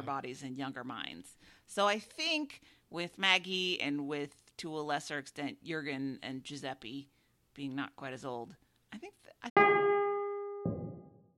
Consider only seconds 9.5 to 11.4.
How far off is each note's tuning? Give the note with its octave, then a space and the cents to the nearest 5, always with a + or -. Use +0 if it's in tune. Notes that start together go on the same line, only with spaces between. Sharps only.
G#4 -40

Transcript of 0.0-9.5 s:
bodies and younger minds. So I think with Maggie and with to a lesser extent Jurgen and Giuseppe being not quite as old, I think th- I